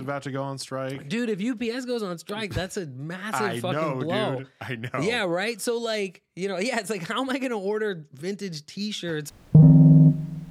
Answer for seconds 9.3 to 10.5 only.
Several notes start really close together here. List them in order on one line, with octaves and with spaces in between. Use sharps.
D#3 F3 C4